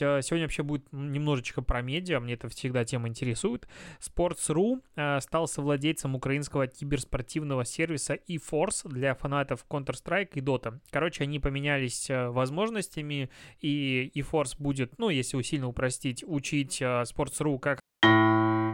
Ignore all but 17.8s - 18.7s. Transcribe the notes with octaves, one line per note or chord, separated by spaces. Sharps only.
A2 A#6 G7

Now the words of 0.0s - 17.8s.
Э, сегодня вообще будет немножечко про медиа. Мне это всегда тема интересует. Sports.ru э, стал совладельцем украинского киберспортивного сервиса eForce для фанатов Counter-Strike и Dota. Короче, они поменялись э, возможностями, и eForce будет, ну, если усильно упростить, учить Sports.ru, как